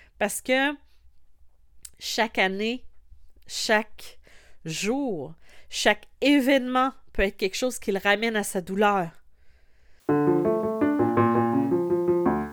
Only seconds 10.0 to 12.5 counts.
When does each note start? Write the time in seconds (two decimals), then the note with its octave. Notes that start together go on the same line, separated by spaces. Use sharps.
10.09 D3
10.27 F3
10.45 A3
10.63 A3
10.81 D4
10.99 A#2
11.17 A#2
11.35 A#2
11.53 C#3
11.71 F3
11.90 F3
12.08 F3
12.26 D2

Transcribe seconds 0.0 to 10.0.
Parce que chaque année, chaque jour, chaque événement peut être quelque chose qui le ramène à sa douleur.